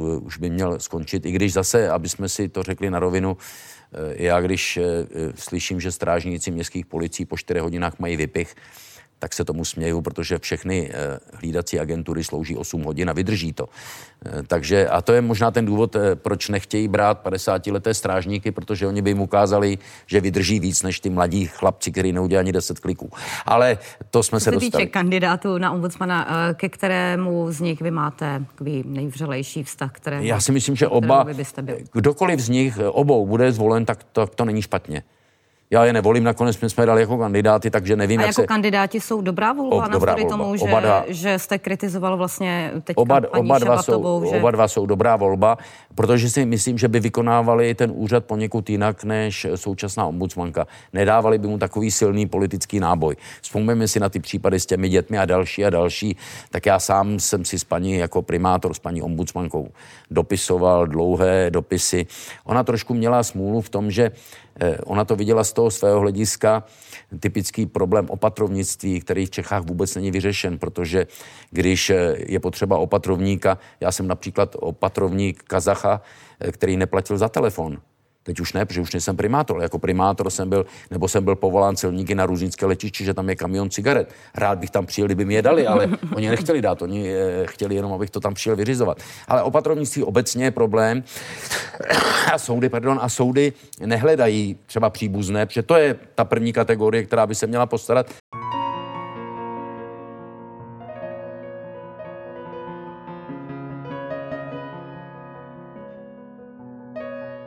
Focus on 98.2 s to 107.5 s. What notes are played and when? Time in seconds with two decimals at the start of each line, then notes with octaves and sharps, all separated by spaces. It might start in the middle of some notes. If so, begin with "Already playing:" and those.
98.33 A#2 C#6
98.42 B5
98.52 C#4 A#5
98.62 B5
98.74 F3
98.94 F3 C#6
99.16 A#3
99.37 A#3
99.57 C#4
99.78 A#3
99.98 C#4
100.19 F3
100.39 A#3
100.60 A#2
100.80 B3 F5
100.88 D#5
100.96 C#5
101.02 F3 D#5
101.11 C#5
101.22 B3
101.43 B3 C#5
101.63 F3
101.74 B4
101.83 F3
101.99 D#5
102.05 F3 C#5
102.25 B3
102.36 B4
102.45 F3
102.53 B4
102.67 F3
102.87 F3
103.07 F3
103.29 C#3
103.49 C#3
103.70 C#3
103.85 B4
103.90 C#3 C#5
104.10 C#3 D#5
104.31 C#3 D#5
104.52 C#3 B4
104.72 F3
104.94 F3
105.14 B3
105.35 B3
105.56 F3
105.76 G#3 C#5
105.97 B3
106.18 B3
106.38 B3
106.59 B2
106.79 B2
106.96 D#5
107.00 B3 C#5
107.21 B2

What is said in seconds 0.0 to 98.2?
už by měl skončit. I když zase, aby jsme si to řekli na rovinu, eh, já když eh, slyším, že strážníci městských policií po 4 hodinách mají vypich, tak se tomu směju, protože všechny eh, hlídací agentury slouží 8 hodin a vydrží to. Eh, takže a to je možná ten důvod, eh, proč nechtějí brát 50-leté strážníky, protože oni by jim ukázali, že vydrží víc než ty mladí chlapci, kteří neudělají ani 10 kliků. Ale to jsme se, se dostali. týče kandidátů na ombudsmana, ke kterému z nich vy máte takový nejvřelejší vztah, které Já si myslím, že oba, kdokoliv z nich, obou bude zvolen, tak to, to není špatně. Já je nevolím, nakonec my jsme dali jako kandidáty, takže nevím, A jak jako se... kandidáti jsou dobrá volba, O, dobrá navzdory volba. tomu, že, Oba dva- že jste kritizoval vlastně teď Oba, paní oba, dva jsou, že... oba dva jsou dobrá volba, protože si myslím, že by vykonávali ten úřad poněkud jinak než současná ombudsmanka. Nedávali by mu takový silný politický náboj. Vzpomeňme si na ty případy s těmi dětmi a další a další. Tak já sám jsem si s paní jako primátor, s paní ombudsmankou dopisoval dlouhé dopisy. Ona trošku měla smůlu v tom, že ona to viděla z toho svého hlediska, typický problém opatrovnictví, který v Čechách vůbec není vyřešen, protože když eh, je potřeba opatrovníka, já jsem například opatrovník Kazacha, eh, který neplatil za telefon. Teď už ne, protože už nejsem primátor. Jako primátor jsem byl, nebo jsem byl povolán celníky na Různické letiště, že tam je kamion cigaret. Rád bych tam přijel, kdyby mi je dali, ale oni nechtěli dát, oni eh, chtěli jenom, abych to tam přijel vyřizovat. Ale opatrovnictví obecně je problém a soudy, pardon, a soudy nehledají třeba příbuzné, protože to je ta první kategorie, která by se měla postarat.